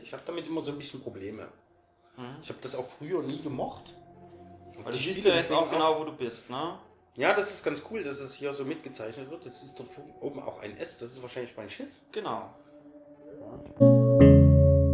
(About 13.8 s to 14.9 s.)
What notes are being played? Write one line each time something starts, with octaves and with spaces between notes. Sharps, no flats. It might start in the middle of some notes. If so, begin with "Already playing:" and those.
Already playing: B2 A3 C#4 C#5
E2 C#3 G#3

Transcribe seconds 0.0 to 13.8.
Ich habe damit immer so ein bisschen Probleme. Ich habe das auch früher nie gemocht. Und Weil du siehst ja jetzt auch genau, wo du bist, ne? Ja, das ist ganz cool, dass es hier so mitgezeichnet wird. Jetzt ist dort oben auch ein S, das ist wahrscheinlich mein Schiff. Genau.